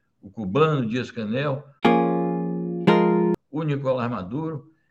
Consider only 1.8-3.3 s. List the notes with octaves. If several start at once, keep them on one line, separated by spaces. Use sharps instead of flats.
F3 A#3 C#4 F4 G#4
F3 G#3 F4 A#4